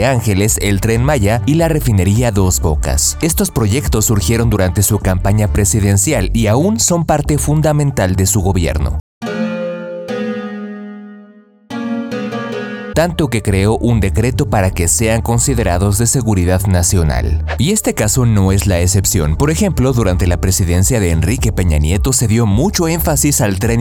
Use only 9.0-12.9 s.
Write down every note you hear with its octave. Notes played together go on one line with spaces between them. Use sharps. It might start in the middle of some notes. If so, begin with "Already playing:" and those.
A#3
F3 G#3
G#3 B3
A#3 C#4
G#3 B3
A#3 C#4
G#3 B3